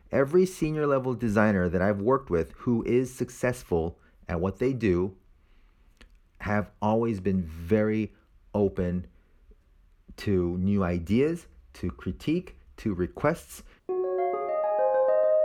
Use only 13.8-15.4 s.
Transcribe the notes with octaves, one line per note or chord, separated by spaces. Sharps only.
F#4
C#5
F5
G#4
D#5
G#5
C5
C5
D#5
D#5